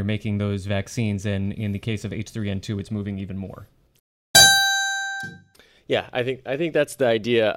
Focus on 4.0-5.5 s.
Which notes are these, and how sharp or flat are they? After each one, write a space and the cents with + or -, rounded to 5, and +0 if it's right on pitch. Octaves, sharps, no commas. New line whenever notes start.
G5 +0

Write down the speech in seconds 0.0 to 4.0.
making those vaccines. And in the case of H3N2, it's moving even more.